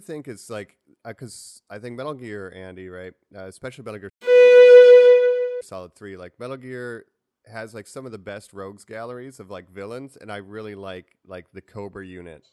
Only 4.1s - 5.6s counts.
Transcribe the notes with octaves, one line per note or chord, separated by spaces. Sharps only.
B4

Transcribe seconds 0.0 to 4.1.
think is like? Because I think Metal Gear, Andy, right? Uh, especially Metal Gear